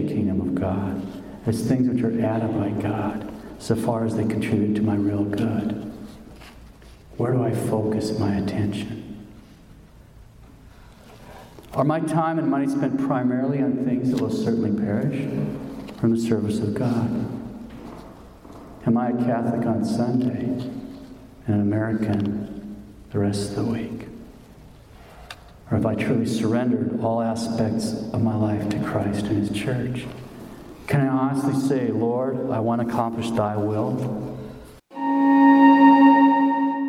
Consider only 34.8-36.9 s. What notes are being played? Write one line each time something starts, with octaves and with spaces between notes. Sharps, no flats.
C#4 A#5